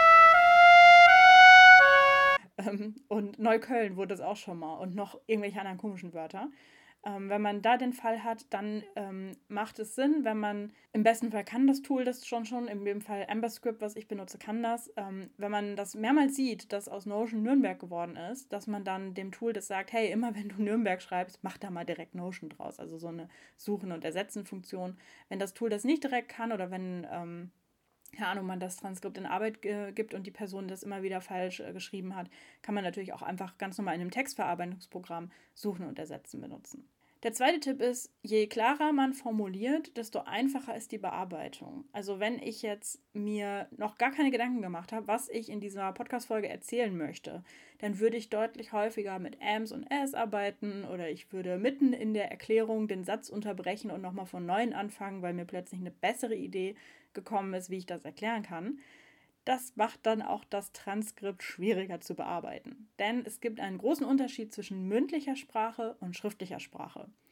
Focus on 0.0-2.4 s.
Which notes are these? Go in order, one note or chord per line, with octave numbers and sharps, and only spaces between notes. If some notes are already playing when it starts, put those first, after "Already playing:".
Already playing: E5
F5
F#5
C#5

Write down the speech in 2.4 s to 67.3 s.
Ähm, und Neukölln wurde es auch schon mal und noch irgendwelche anderen komischen Wörter. Ähm, wenn man da den Fall hat, dann ähm, macht es Sinn, wenn man, im besten Fall kann das Tool das schon schon, in dem Fall AmberScript, was ich benutze, kann das. Ähm, wenn man das mehrmals sieht, dass aus Notion Nürnberg geworden ist, dass man dann dem Tool das sagt, hey, immer wenn du Nürnberg schreibst, mach da mal direkt Notion draus. Also so eine Suchen- und Ersetzen-Funktion. Wenn das Tool das nicht direkt kann oder wenn ähm, keine Ahnung, man das Transkript in Arbeit gibt und die Person das immer wieder falsch äh, geschrieben hat, kann man natürlich auch einfach ganz normal in einem Textverarbeitungsprogramm suchen und ersetzen benutzen. Der zweite Tipp ist, je klarer man formuliert, desto einfacher ist die Bearbeitung. Also wenn ich jetzt mir noch gar keine Gedanken gemacht habe, was ich in dieser Podcast-Folge erzählen möchte, dann würde ich deutlich häufiger mit Ams und S arbeiten oder ich würde mitten in der Erklärung den Satz unterbrechen und nochmal von neuem anfangen, weil mir plötzlich eine bessere Idee gekommen ist, wie ich das erklären kann. Das macht dann auch das Transkript schwieriger zu bearbeiten. Denn es gibt einen großen Unterschied zwischen mündlicher Sprache und schriftlicher Sprache.